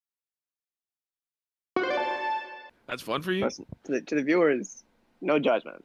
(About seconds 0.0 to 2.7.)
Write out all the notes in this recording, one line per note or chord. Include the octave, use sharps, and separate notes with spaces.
F#4
C5
D5
A5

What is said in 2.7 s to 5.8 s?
That's fun for you? Listen, to the to the viewers, no judgment.